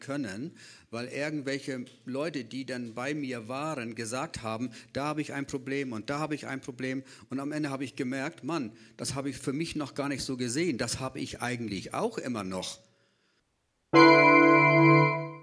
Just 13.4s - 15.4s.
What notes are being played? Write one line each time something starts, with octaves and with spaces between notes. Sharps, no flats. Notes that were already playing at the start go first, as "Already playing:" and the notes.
D3 E4 B4 C6 C7 D7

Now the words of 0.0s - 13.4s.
können, weil irgendwelche Leute, die dann bei mir waren, gesagt haben, da habe ich ein Problem und da habe ich ein Problem und am Ende habe ich gemerkt, Mann, das habe ich für mich noch gar nicht so gesehen, das habe ich eigentlich auch immer noch.